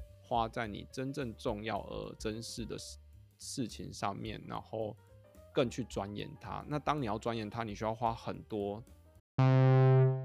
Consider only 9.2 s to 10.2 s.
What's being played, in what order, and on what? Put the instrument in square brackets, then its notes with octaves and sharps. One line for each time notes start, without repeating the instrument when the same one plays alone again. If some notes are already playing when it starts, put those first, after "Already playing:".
[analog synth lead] C3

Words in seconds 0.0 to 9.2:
花在你真正重要而珍视的事事情上面，然后更去钻研它。那当你要钻研它，你需要花很多